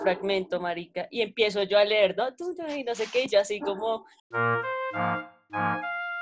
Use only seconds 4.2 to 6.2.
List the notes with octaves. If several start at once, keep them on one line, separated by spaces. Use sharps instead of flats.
A#2 A#3 A#4
C5
G#2 F3 A#3 F5
G#2 F3 A#3 G#5
F5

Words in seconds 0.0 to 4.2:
fragmento, marica, y empiezo yo a leer, ¿no? Y no sé qué, y yo así como,